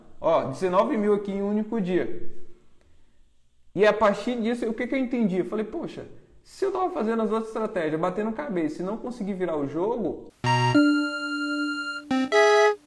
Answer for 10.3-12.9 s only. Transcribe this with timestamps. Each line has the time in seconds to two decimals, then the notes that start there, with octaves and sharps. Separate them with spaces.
10.44 B2 A#5
10.75 D4 F6
12.11 C4
12.32 G#4 E5 B6